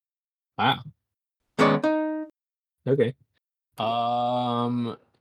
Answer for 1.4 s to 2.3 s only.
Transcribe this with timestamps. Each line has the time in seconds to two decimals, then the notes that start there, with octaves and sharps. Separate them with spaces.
1.59 D#3 G#3 B3 C#4 C#5 D5
1.84 D#4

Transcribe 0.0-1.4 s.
Wow.